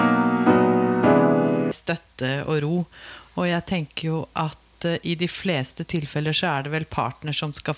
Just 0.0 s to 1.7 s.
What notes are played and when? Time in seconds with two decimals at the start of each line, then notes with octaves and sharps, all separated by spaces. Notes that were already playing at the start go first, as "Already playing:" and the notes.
Already playing: B2 F#3 A#3 D#4 F#4
0.46 A#2 F#3 B3 D#4 F#4
1.03 C3 E3 G#3 B3 D4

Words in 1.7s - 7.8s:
støtte og ro. Og jeg tenker jo at eh, i de fleste tilfeller så er det vel partner som skal